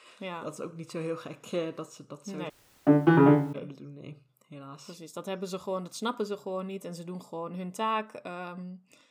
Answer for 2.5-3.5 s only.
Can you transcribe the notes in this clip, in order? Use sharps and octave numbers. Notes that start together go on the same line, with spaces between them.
D3
E3
C#3
D3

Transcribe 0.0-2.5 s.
ja. dat is ook niet zo heel gek eh, dat ze dat zo Nee.